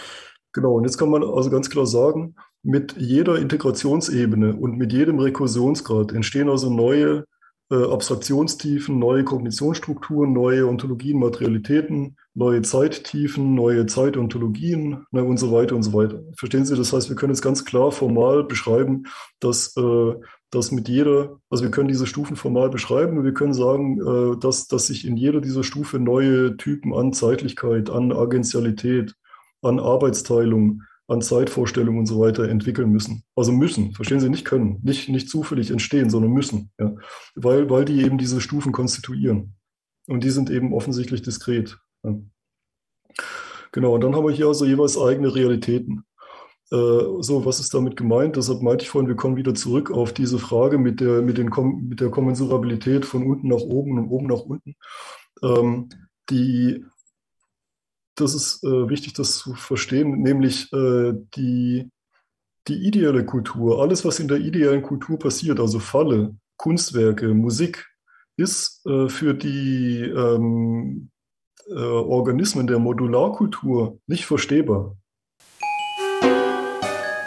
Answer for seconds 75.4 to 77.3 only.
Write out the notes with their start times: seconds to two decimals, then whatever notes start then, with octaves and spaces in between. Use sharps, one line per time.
75.60 G#5 D#7
75.79 F#7
75.98 G4
76.22 C4 D#4 F#4 B4 C#5 F5
76.82 D5 D#5 F#5
77.03 G#6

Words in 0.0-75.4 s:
genau, und jetzt kann man also ganz klar sagen, mit jeder Integrationsebene und mit jedem Rekursionsgrad entstehen also neue äh, Abstraktionstiefen, neue Kognitionsstrukturen, neue Ontologien, Materialitäten, neue Zeittiefen, neue Zeitontologien ne, und so weiter und so weiter. Verstehen Sie? Das heißt, wir können jetzt ganz klar formal beschreiben, dass, äh, dass mit jeder, also wir können diese Stufen formal beschreiben und wir können sagen, äh, dass, dass sich in jeder dieser Stufe neue Typen an Zeitlichkeit, an Agentialität, an Arbeitsteilung, an Zeitvorstellungen und so weiter entwickeln müssen. Also müssen, verstehen Sie, nicht können, nicht, nicht zufällig entstehen, sondern müssen, ja. weil, weil die eben diese Stufen konstituieren. Und die sind eben offensichtlich diskret. Ja. Genau, und dann haben wir hier also jeweils eigene Realitäten. Äh, so, was ist damit gemeint? Deshalb meinte ich vorhin, wir kommen wieder zurück auf diese Frage mit der, mit den, mit der Kommensurabilität von unten nach oben und oben nach unten. Ähm, die das ist äh, wichtig, das zu verstehen, nämlich äh, die, die ideelle Kultur, alles, was in der ideellen Kultur passiert, also Falle, Kunstwerke, Musik, ist äh, für die ähm, äh, Organismen der Modularkultur nicht verstehbar.